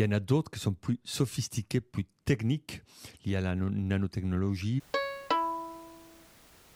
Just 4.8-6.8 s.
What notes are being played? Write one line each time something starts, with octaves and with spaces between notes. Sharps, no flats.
C#5
E4